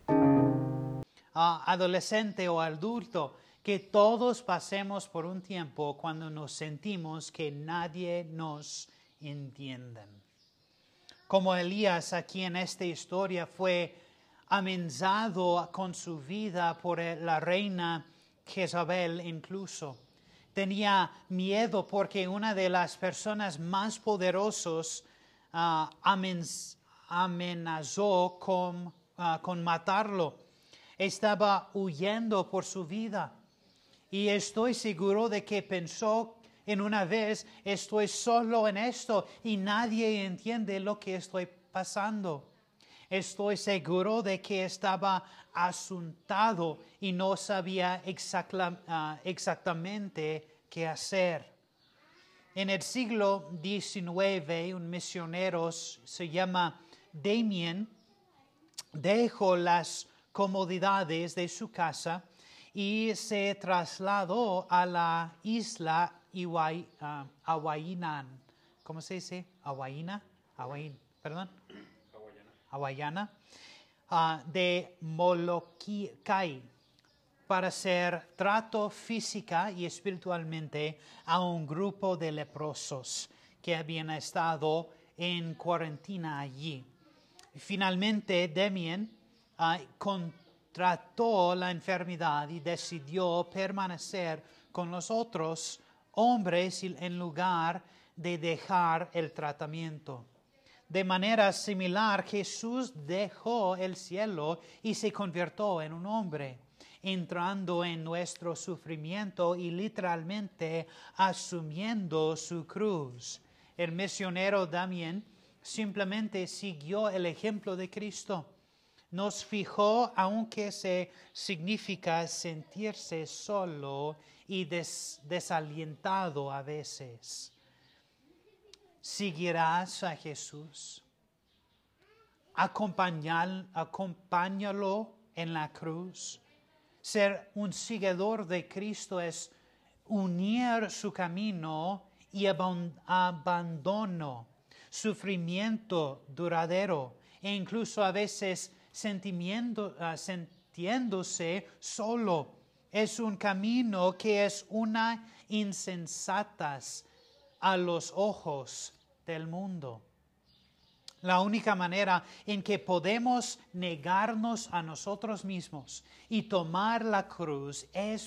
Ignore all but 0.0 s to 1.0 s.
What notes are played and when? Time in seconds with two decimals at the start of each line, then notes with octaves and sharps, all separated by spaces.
0.08 D#3 C#4 G#4 D#5 A5
0.22 C#3
0.36 C3 D#3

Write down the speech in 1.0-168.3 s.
ah, adolescente o adulto, que todos pasemos por un tiempo cuando nos sentimos que nadie nos entiende. Como Elías aquí en esta historia fue amenazado con su vida por la reina Jezabel incluso. Tenía miedo porque una de las personas más poderosas uh, amenazó ah, con matarlo. Estaba huyendo por su vida. Y estoy seguro de que pensó en una vez, estoy solo en esto y nadie entiende lo que estoy pasando. Estoy seguro de que estaba asuntado y no sabía ah, exactamente qué hacer. En el siglo XIX, un misionero se llama Damien, dejó las comodidades de su casa y se trasladó a la isla Hawaiian. ¿Cómo se dice? Hawaiina. perdón. Hawaiana. Ah, de Molokai para hacer trato física y espiritualmente a un grupo de leprosos que habían estado en cuarentena allí. Finalmente, Demien uh, contrató la enfermedad y decidió permanecer con los otros hombres en lugar de dejar el tratamiento. De manera similar, Jesús dejó el cielo y se convirtió en un hombre, entrando en nuestro sufrimiento y literalmente asumiendo su cruz. El misionero Damien simplemente siguió el ejemplo de Cristo. Nos fijó, aunque se significa sentirse solo y desalientado a veces. ¿Seguirás a Jesús? acompáñalo en la cruz. Ser un seguidor de Cristo es unir su camino y abandono, sufrimiento duradero e incluso a veces ah, sintiéndose solo es un camino que es una insensatas a los ojos del mundo. La única manera en que podemos negarnos a nosotros mismos y tomar la cruz es